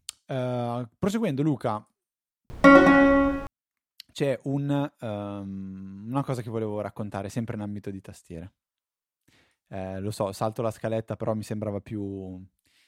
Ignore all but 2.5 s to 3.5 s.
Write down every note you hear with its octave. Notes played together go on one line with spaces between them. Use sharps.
C#4
F#4
C#4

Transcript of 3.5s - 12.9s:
c'è un, um, una cosa che volevo raccontare sempre in ambito di tastiere. Eh, lo so, salto la scaletta, però mi sembrava più,